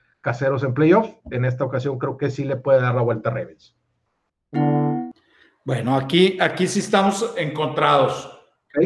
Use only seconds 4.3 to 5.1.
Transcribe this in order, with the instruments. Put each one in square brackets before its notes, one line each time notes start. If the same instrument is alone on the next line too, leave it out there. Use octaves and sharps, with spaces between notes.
[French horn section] D3 [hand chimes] B3 E4 F#5